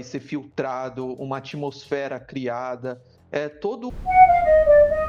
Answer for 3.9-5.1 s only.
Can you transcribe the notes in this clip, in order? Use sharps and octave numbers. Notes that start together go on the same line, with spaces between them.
F#5
F5
D#5
D5
D#5